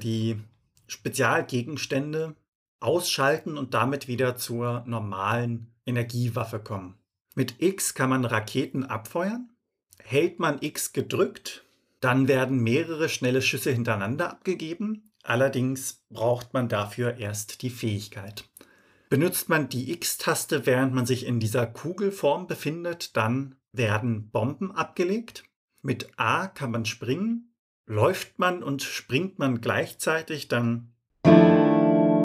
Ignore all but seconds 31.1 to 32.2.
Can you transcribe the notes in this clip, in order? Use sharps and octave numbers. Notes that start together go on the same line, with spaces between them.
D#3 F3 A3 D4 E4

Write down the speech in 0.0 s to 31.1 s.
die Spezialgegenstände ausschalten und damit wieder zur normalen Energiewaffe kommen. Mit X kann man Raketen abfeuern. Hält man X gedrückt, dann werden mehrere schnelle Schüsse hintereinander abgegeben. Allerdings braucht man dafür erst die Fähigkeit. Benutzt man die X-Taste, während man sich in dieser Kugelform befindet, dann werden Bomben abgelegt. Mit A kann man springen. Läuft man und springt man gleichzeitig, dann